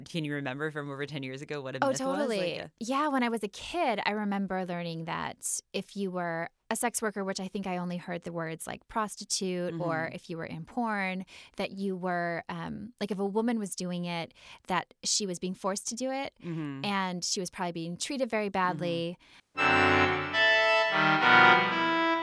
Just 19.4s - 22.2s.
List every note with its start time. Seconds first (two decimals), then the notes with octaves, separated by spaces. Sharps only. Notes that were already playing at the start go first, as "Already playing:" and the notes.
19.57 F#2 D3 C4 E6
20.33 A4 E5 A5 B5
20.91 D#3 G3
21.20 B2 F3 G3 B3 F#4 A#4
21.70 E4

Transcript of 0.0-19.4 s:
Can you remember from over ten years ago what a oh, myth totally. was? Like, yeah. yeah, when I was a kid, I remember learning that if you were a sex worker, which I think I only heard the words like prostitute, mm-hmm. or if you were in porn, that you were um, like if a woman was doing it, that she was being forced to do it, mm-hmm. and she was probably being treated very badly,